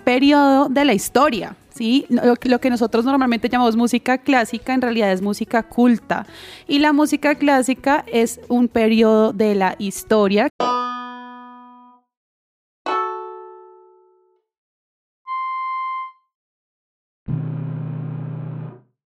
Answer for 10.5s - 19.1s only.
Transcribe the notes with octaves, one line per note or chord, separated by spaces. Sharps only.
B3
F#4 A4
C6
B2 D#3 G#3 C4